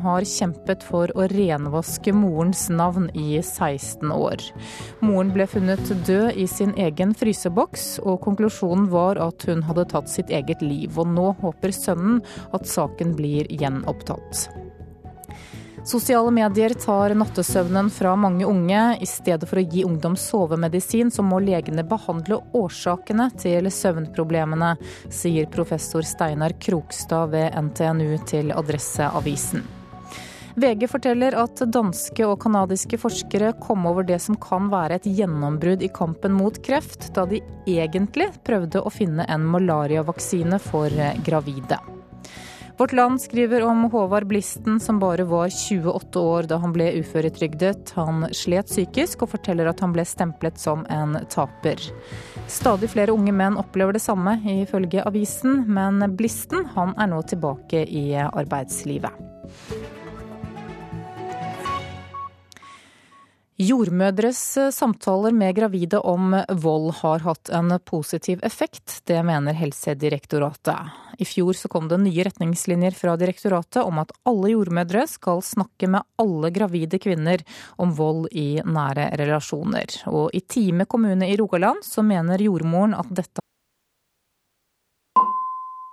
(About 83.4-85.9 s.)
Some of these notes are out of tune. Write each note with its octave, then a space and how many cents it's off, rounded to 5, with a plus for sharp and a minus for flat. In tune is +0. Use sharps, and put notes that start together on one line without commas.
C6 -25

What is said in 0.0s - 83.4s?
har kjempet for å renvaske morens navn i 16 år. Moren ble funnet død i sin egen fryseboks, og konklusjonen var at hun hadde tatt sitt eget liv. Og nå håper sønnen at saken blir gjenopptatt. Sosiale medier tar nattesøvnen fra mange unge. I stedet for å gi ungdom sovemedisin, så må legene behandle årsakene til søvnproblemene, sier professor Steinar Krokstad ved NTNU til Adresseavisen. VG forteller at danske og canadiske forskere kom over det som kan være et gjennombrudd i kampen mot kreft, da de egentlig prøvde å finne en malariavaksine for gravide. Vårt Land skriver om Håvard Blisten, som bare var 28 år da han ble uføretrygdet. Han slet psykisk, og forteller at han ble stemplet som en taper. Stadig flere unge menn opplever det samme, ifølge avisen, men Blisten han er nå tilbake i arbeidslivet. Jordmødres eh, samtaler med gravide om vold har hatt en positiv effekt. Det mener Helsedirektoratet. I fjor så kom det nye retningslinjer fra direktoratet om at alle jordmødre skal snakke med alle gravide kvinner om vold i nære relasjoner. Og i Time kommune i Rogaland så mener jordmoren at dette